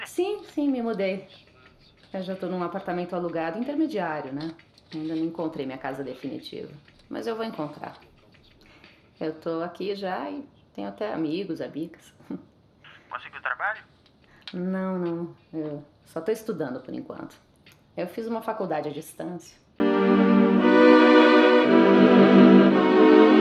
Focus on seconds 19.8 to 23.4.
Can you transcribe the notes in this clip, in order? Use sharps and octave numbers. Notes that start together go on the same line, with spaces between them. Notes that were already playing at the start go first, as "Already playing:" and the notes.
Already playing: G3 A#3 D4
B3 D#4 F#4 B4 D5
D3 G3 B3 E4
A3 C4 D#4 F#4 A4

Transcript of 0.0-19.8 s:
Sim, sim, me mudei. Eu já tô num apartamento alugado intermediário, né? Ainda não encontrei minha casa definitiva. Mas eu vou encontrar. Eu tô aqui já e tenho até amigos, amigas. Conseguiu trabalho? Não, não. Eu só tô estudando por enquanto. Eu fiz uma faculdade à distância.